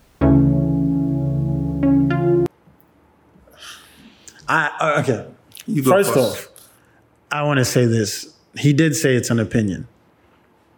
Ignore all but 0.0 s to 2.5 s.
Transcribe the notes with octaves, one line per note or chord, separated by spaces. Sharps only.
D2 C#3 E3 A3 C#4
C#4
F4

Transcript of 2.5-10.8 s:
I uh, okay. You First first. off, I want to say this. He did say it's an opinion.